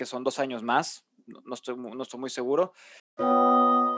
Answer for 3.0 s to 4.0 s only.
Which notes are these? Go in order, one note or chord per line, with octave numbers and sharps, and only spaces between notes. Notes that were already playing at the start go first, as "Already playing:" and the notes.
B3 F4 B4 C#5 D#5 G5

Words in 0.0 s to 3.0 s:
que son dos años más. No, estoy, no estoy muy seguro.